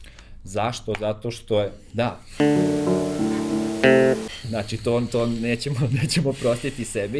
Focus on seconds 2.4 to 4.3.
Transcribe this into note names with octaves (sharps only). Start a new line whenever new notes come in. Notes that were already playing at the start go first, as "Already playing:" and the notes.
Already playing: D3 A3
F#2
F#2
A2
A2
C3 A3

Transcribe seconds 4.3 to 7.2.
znači, to, to nećemo, nećemo prostiti sebi.